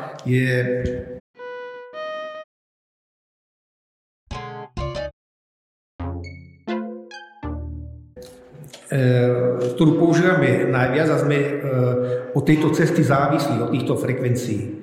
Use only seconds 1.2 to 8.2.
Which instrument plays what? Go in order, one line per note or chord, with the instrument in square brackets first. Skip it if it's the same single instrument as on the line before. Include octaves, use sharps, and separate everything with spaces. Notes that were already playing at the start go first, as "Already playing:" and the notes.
[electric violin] B4
D#5
[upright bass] B2 [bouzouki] D3 G#3 C#4
[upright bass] C#2 [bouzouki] F4 C#5 D5
[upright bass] C#2 [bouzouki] C#4 D#4 D5
[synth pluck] F2 C#3
C#7
A3 F4 B4 C5
G#5 G6
D#2 A#2 D4